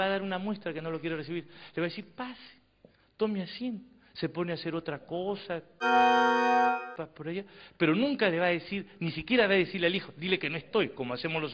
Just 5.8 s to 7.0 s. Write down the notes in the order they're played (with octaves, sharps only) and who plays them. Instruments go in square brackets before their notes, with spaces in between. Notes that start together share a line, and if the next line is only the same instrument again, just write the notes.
[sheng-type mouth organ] B3 F#4 A#4 D#6 G6